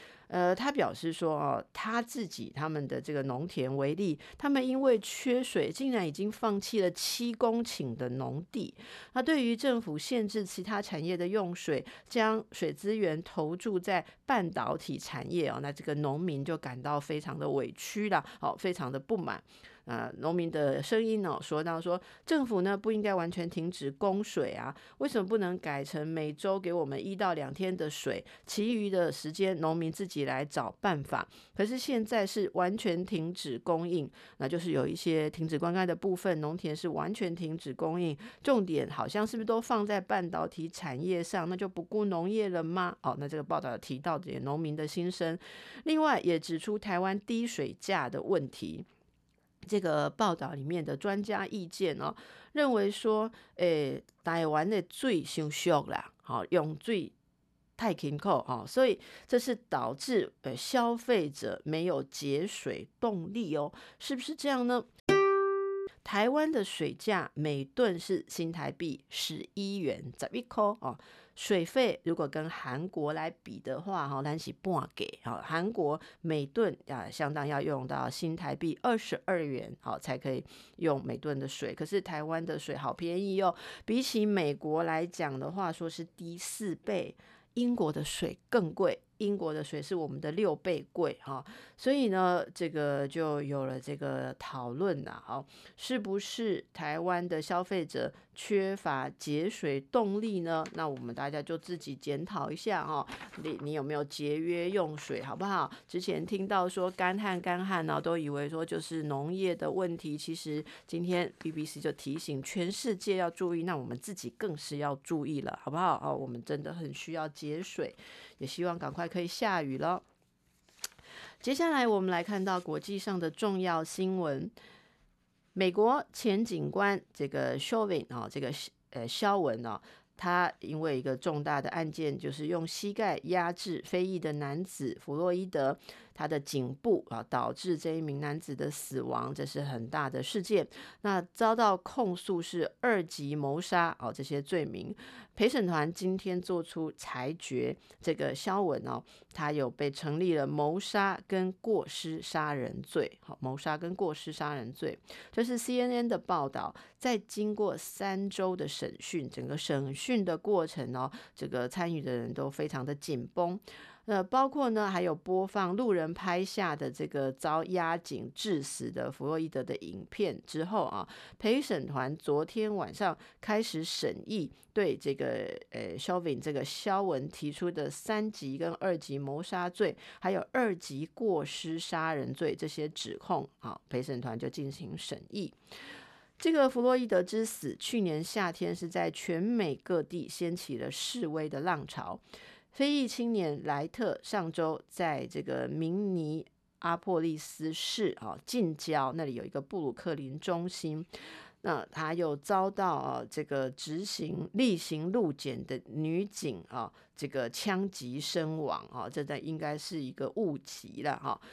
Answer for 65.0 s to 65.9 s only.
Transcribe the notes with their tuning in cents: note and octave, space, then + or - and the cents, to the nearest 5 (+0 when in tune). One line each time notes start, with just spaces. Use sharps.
G4 +0 G5 +0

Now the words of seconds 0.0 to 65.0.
呃，他表示说，哦，他自己他们的这个农田为例，他们因为缺水，竟然已经放弃了七公顷的农地。那对于政府限制其他产业的用水，将水资源投注在半导体产业哦，那这个农民就感到非常的委屈了，哦，非常的不满。啊，农民的声音呢，说到说政府呢不应该完全停止供水啊，为什么不能改成每周给我们一到两天的水，其余的时间农民自己来找办法？可是现在是完全停止供应，那就是有一些停止灌溉的部分，农田是完全停止供应，重点好像是不是都放在半导体产业上？那就不顾农业了吗？哦，那这个报道提到这些农民的心声，另外也指出台湾低水价的问题。这个报道里面的专家意见哦，认为说，诶，台湾的水太俗啦，好用水太勤扣啊，所以这是导致呃消费者没有节水动力哦，是不是这样呢？